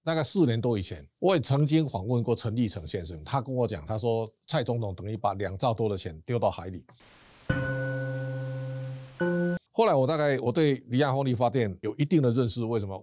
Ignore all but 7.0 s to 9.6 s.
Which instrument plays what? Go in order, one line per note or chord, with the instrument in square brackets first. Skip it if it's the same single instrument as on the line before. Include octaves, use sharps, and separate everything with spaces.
[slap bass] C3 C#4 [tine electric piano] C5 F#6
[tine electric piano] F3 F#6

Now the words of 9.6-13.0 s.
后来我大概我对离岸风力发电有一定的认识，为什么？